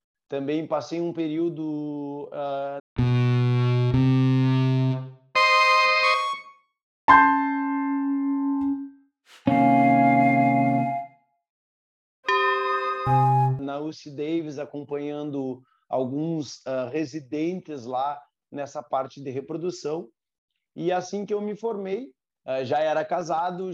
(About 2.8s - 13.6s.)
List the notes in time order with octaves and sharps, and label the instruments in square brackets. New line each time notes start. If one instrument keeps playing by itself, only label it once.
[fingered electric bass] B2
C3
[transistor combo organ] C5 D#5 [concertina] C6
[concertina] C#6
[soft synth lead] C#4 [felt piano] A5 C6 G6
[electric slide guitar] C3 D#3 A#3 [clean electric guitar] C#4 [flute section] F5 G#5
[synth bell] G4 [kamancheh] C5 D#6
[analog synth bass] C3 [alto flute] G#5